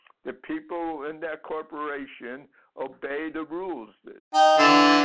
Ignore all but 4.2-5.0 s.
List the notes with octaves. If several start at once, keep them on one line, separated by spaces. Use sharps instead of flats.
D#4 G5
D3 E3 E6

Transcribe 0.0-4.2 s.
the people in that corporation obey the rules